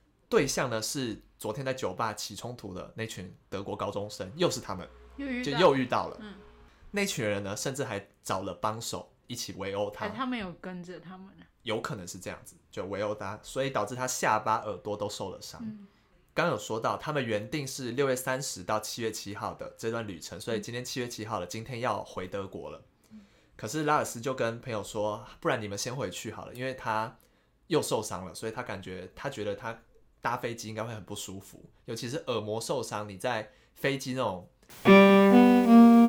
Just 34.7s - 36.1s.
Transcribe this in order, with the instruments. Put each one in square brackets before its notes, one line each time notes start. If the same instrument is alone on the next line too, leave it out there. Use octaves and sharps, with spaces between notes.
[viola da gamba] G3
B3
A#3